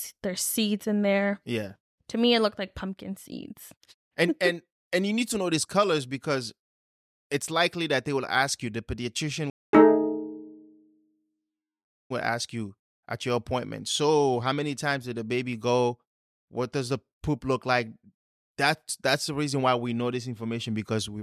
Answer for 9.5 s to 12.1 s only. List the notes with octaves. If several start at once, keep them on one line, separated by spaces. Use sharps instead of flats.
A3 D#4 G#4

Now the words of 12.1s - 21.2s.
will ask you at your appointment. So, how many times did the baby go? What does the poop look like? That's that's the reason why we know this information because we